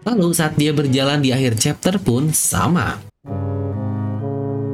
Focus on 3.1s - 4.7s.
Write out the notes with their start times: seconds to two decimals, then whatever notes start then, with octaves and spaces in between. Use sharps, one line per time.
3.26 G2 C#3
3.72 G#2 C3
4.18 A2 C#3